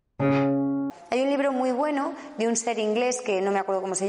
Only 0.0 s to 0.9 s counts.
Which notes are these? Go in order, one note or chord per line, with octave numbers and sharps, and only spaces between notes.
C#3 C#4